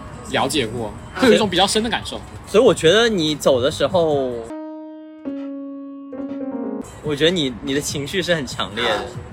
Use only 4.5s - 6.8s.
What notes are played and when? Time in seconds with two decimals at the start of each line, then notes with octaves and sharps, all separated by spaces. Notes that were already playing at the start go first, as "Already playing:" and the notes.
Already playing: D#4
5.25 C#4
6.12 C4
6.18 C#4
6.29 C#4
6.40 C4
6.51 A#3
6.63 G#3